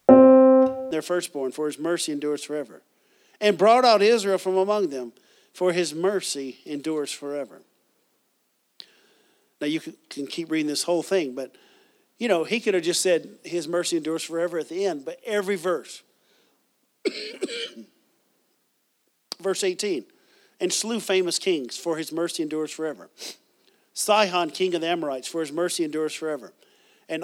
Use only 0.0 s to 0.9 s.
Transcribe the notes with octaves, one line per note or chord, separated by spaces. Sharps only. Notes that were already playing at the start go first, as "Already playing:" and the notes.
C4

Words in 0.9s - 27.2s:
their firstborn, for his mercy endures forever and brought out Israel from among them, for his mercy endures forever. Now, you can keep reading this whole thing, but you know, he could have just said his mercy endures forever at the end, but every verse. verse 18 and slew famous kings, for his mercy endures forever. Sihon, king of the Amorites, for his mercy endures forever. And